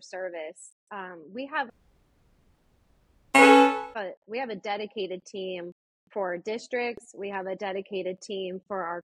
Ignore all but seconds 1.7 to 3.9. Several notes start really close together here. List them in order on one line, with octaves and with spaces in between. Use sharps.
C#4 B4 A4